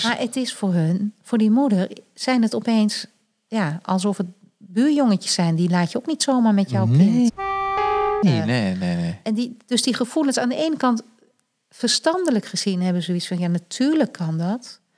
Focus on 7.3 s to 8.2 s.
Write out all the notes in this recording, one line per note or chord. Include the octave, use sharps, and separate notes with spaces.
G4
G#4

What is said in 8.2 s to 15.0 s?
nee, eh, nee, nee. en die, dus die gevoelens, aan de ene kant, verstandelijk gezien hebben ze zoiets van, ja, natuurlijk kan dat,